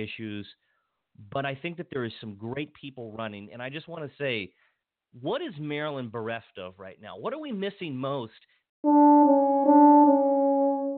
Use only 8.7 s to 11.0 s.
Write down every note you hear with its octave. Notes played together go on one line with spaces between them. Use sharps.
D4
C#4
D4
C#4